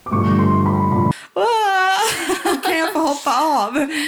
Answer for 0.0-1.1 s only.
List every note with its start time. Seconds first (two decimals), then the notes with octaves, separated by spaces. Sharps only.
0.06 D6
0.11 G2 D3 F3 A3 C#6
0.39 C6
0.66 B5
0.92 D3 F3 A3 B5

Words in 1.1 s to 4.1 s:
wow, kan jag få hoppa av?